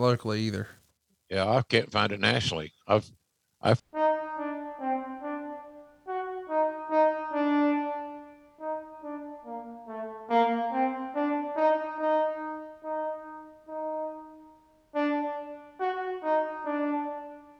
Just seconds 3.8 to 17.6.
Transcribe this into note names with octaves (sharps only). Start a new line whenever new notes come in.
D#4
D4
C4
D4
F#4
D#4
D#4
D4
D#4
D4
A#3
A3
A#3
C4
D4
D#4
D#4
D#4
D#4
D4
F#4
D#4
D4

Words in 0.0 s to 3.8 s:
it locally either. Yeah, I can't find it nationally. I've I've